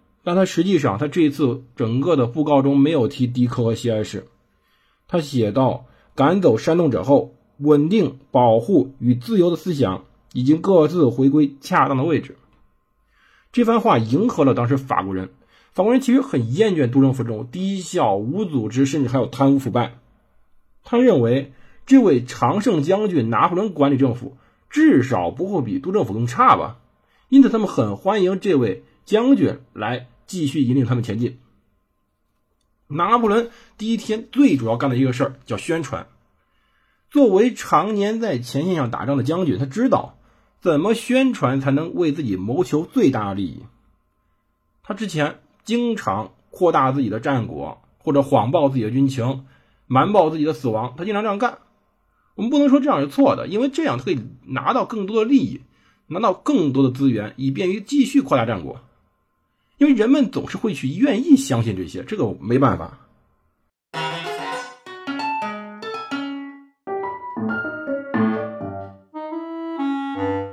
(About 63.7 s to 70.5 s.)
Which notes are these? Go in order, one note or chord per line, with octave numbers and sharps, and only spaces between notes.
C3 D#3
E3
F4 G#4
F#2
B3
F#4
C#4
A5
G#3
A4
G#5
C#4
G4
B5
A2
F6
D#4
C#4
A2
D5
G2
D#4
E4
C#4
G2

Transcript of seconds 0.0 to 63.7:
但他实际上他这一次整个的布告中没有提迪克和西安市。他写道：“赶走煽动者后，稳定、保护与自由的思想已经各自回归恰当的位置。”这番话迎合了当时法国人。法国人其实很厌倦督政府这种低效、无组织，甚至还有贪污腐败。他认为这位常胜将军拿破仑管理政府至少不会比督政府更差吧？因此，他们很欢迎这位将军来继续引领他们前进。拿破仑第一天最主要干的一个事儿叫宣传。作为常年在前线上打仗的将军，他知道怎么宣传才能为自己谋求最大的利益。他之前。经常扩大自己的战果，或者谎报自己的军情，瞒报自己的死亡。他经常这样干。我们不能说这样是错的，因为这样他可以拿到更多的利益，拿到更多的资源，以便于继续扩大战果。因为人们总是会去愿意相信这些，这个没办法。